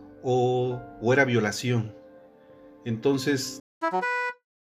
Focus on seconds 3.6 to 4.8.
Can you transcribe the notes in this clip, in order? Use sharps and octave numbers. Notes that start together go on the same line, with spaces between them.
E4
F#3
B4